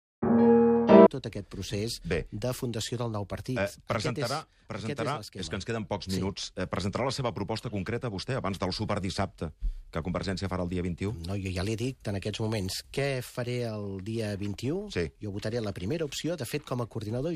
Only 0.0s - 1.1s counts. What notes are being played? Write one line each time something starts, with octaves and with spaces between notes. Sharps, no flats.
D#2 A#2
A#4 G#5
G3 A3 D#4 E4 A#4 G5 B5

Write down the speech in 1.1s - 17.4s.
tot aquest procés Bé. de fundació del nou partit. Eh, Aquest presentarà, és- presentarà aquest l'esquema. és que ens queden pocs Sí. minuts, eh, presentarà la seva proposta concreta vostè abans del superdissabte que Convergència farà el dia 21? No, jo ja li he dit en aquests moments què faré el dia 21. Sí. Jo votaré la primera opció, de fet, com a coordinador